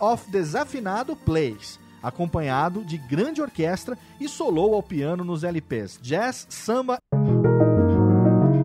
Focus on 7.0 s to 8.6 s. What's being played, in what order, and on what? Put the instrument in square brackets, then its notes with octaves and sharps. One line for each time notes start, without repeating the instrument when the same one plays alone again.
[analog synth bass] C#3 [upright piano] G#3
[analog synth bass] B2 [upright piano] E3
[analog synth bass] B2 [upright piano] A#4
[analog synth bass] A#2 [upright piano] D#4
[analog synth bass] F#2 [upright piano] A#3
[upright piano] F#3
[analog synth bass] G#2
[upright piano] F#3
[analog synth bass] A#2
[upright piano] D#4
[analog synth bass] C#3 [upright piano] E4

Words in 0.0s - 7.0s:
of Desafinado Plays, acompanhado de grande orquestra e solou ao piano nos LPs Jazz Samba